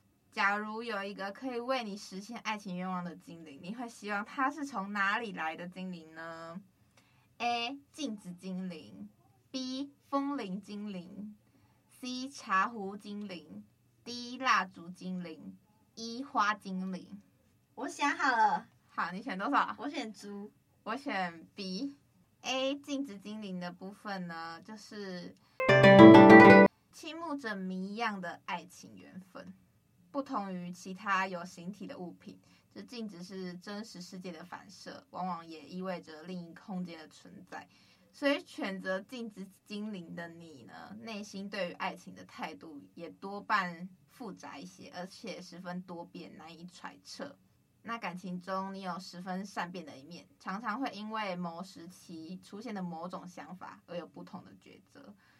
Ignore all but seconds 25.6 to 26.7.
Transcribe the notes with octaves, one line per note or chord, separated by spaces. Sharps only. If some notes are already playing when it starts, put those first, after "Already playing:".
Already playing: C5
C3 D5
G3 D5
A2 E4
G3 D4
A2 G4
B4
G3
B4